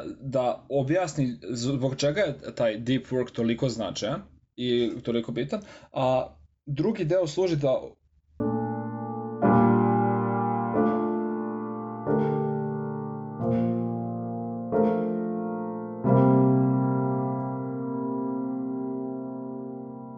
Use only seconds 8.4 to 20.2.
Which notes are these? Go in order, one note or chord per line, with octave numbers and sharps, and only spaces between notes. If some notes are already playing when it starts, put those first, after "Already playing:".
Already playing: A#2 A3 D4 A4
A#2 G3 D4 F4
A3 D4 F4
D3 A3 D4 G4 A#4
A#2 F3 A#3
F3 A3 D4 F4 A#4
C3 G3 A#3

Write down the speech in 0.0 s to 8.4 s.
da objasni zbog čega je taj deep work toliko značajan, i toliko bitan, a drugi deo služi da